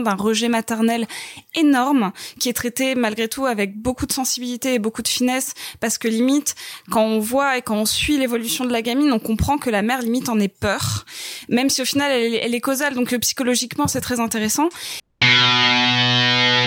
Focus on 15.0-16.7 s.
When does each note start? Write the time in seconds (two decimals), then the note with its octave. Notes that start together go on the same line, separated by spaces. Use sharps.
15.22 B2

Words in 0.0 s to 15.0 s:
d'un rejet maternel énorme qui est traité malgré tout avec beaucoup de sensibilité et beaucoup de finesse parce que limite quand on voit et quand on suit l'évolution de la gamine on comprend que la mère limite en est peur même si au final elle, est causale. Donc euh, psychologiquement c'est très intéressant.